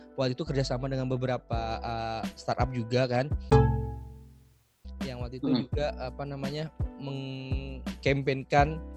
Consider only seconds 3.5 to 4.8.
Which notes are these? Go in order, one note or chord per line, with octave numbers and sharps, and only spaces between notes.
C2 A2 C3 A4 G#5